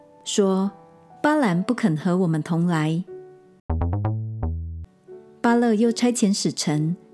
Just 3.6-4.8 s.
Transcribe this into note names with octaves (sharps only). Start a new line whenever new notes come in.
E2
F2
G#2
A2
E2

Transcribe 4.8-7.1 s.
巴勒又差遣使臣，